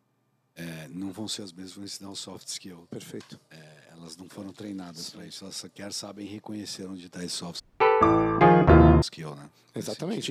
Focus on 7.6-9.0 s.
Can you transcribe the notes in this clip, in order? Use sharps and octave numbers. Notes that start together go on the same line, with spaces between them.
G4 A4 B4
A1 D6
D#3 F3 F4 G#4
A#1 D#2 C3 E3 F4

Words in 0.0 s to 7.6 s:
é, não vão ser as mesmas que vão ensinar o soft skill. Perfeito. É, elas não foram treinadas para isso, elas sequer sabem reconhecer onde está esse soft